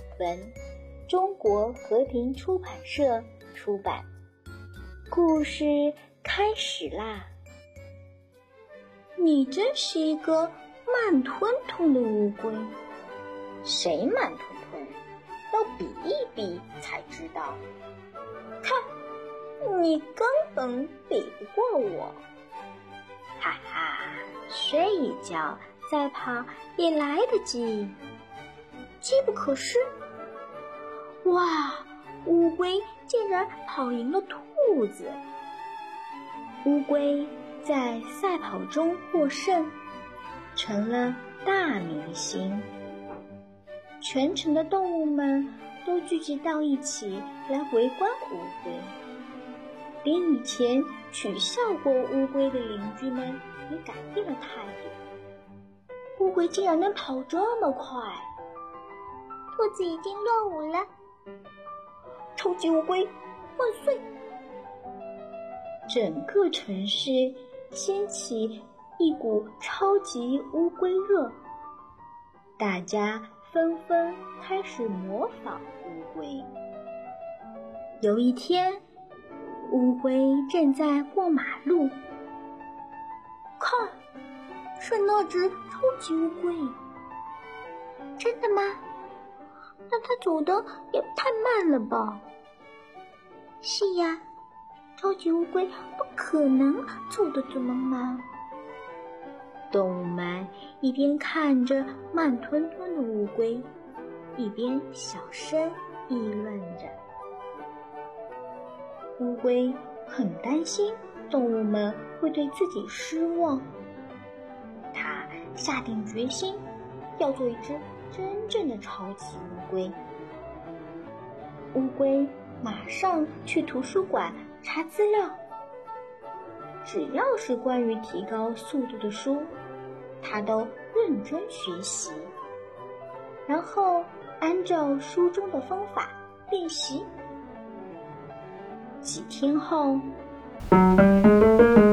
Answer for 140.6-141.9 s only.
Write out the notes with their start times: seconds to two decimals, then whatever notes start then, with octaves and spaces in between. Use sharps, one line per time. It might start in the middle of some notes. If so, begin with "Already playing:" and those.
140.72 F#3
140.98 G3
141.24 G#3
141.41 A3
141.59 A#3
141.76 G#3